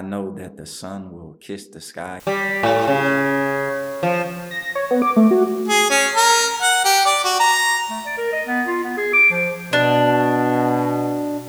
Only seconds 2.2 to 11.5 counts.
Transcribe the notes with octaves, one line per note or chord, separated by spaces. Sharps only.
G3
A2
C#3
F3
A#6
C#5
B3
D6
A3
F#4
G#4
C#4
A#4
F#5
G4
D5
F#4
A#5
A3
D5
A#4
D#5
B3
F4
B3
G#4
D6
F3
B2 D4